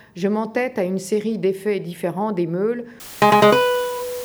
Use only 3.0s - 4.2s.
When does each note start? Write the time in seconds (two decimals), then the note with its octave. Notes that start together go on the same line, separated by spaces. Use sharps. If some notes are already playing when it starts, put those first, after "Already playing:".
3.22 G#3
3.32 G#3
3.42 G#3
3.52 B4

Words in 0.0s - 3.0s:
Je m'entête à une série d'effets différents des meules.